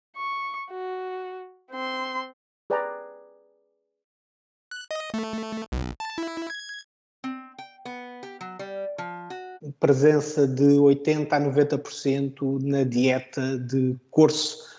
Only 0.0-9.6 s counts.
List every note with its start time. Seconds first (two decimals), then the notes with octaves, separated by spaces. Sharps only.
0.17 C#6
0.71 F#4
1.72 C4 C6
2.70 G#4 B4 D5 G5 G#5 A#5
4.71 F#6
4.91 D#5
5.14 A3
5.72 B1
6.00 A5
6.18 E4
6.50 G#6
7.24 C4
7.58 G5
7.85 B3
8.23 G4
8.41 F#3
8.59 G3
8.98 F3
9.30 F#4